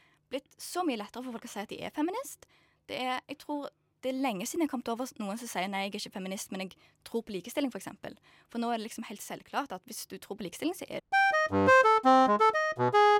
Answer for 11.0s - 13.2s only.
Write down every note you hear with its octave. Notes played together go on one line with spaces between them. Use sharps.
G5
D#5
G2
C5
A4
C4
G#3
A4
D#5
B2
G#4